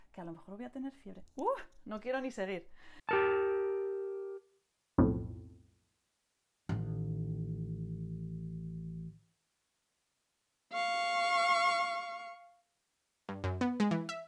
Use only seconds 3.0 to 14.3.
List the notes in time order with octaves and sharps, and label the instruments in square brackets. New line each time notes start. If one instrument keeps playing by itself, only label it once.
[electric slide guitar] G4 A#4 A5
[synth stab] B1 F2 A2
[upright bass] A1 D#3
[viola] F5 C#6
[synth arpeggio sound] G2
F#2
B3
G#3
E3
E5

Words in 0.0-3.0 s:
que a lo mejor voy a tener fiebre. ¡Uh! No quiero ni seguir.